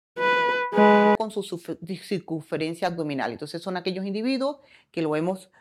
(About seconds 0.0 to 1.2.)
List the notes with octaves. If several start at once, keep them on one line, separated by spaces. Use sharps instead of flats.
B4
G#3 B4